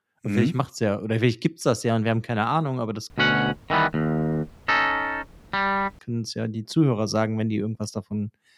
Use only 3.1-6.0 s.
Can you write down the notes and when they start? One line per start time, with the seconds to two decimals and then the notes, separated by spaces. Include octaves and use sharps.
3.18 D2 B2 C#4 F#5
3.70 D#3 E3 G3 B3
3.94 D#2
4.68 C#4 D#4 A4
5.53 G3